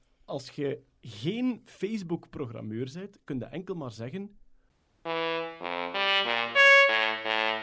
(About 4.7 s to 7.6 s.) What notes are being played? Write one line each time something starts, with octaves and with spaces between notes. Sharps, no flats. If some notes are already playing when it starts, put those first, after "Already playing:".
E3
F2
G3
A#2
C#5
A2
A2